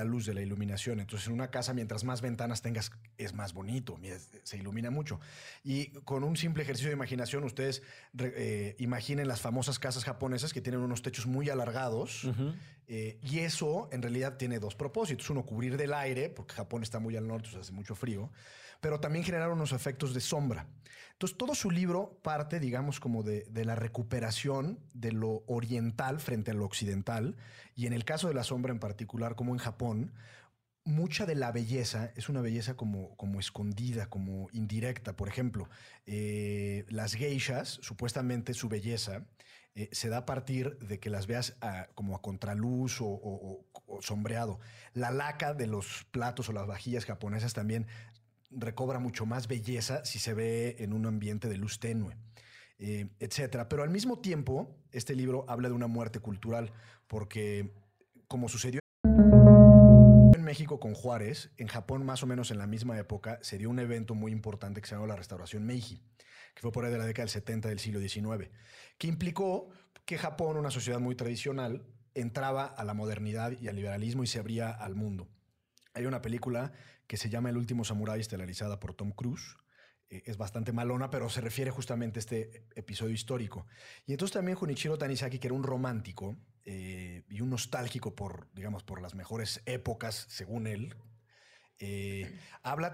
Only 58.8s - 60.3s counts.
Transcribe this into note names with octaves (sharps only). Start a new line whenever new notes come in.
C#2 A3
G#3
B2 G#3
G#3
C#2
B2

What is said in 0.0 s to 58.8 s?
luz, de la iluminación. Entonces, en una casa, mientras más ventanas tengas, es más bonito, se ilumina mucho. Y con un simple ejercicio de imaginación, ustedes eh, imaginen las famosas casas japonesas que tienen unos techos muy alargados. Eh, y eso, en realidad, tiene dos propósitos. Uno, cubrir del aire, porque Japón está muy al norte, hace mucho frío, pero también generar unos efectos de sombra. Entonces, todo su libro parte, digamos, como de, de la recuperación de lo oriental frente a lo occidental. Y en el caso de la sombra en particular, como en Japón, mucha de la belleza es una belleza como, como escondida, como indirecta. Por ejemplo, eh, las geishas, supuestamente su belleza eh, se da a partir de que las veas como a contraluz o, sombreado. La laca de los platos o las vajillas japonesas también recobra mucho más belleza si se ve en un ambiente de luz tenue. Eh, etcétera. Pero al mismo tiempo, este libro habla de una muerte cultural, porque como sucedió